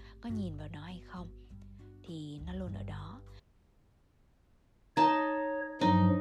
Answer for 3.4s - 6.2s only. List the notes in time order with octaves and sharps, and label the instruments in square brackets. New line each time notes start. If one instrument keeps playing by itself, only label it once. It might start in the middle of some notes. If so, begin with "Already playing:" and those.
[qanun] D#4 A5 [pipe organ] C#5
[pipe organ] G2 F3 F#3 [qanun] D#4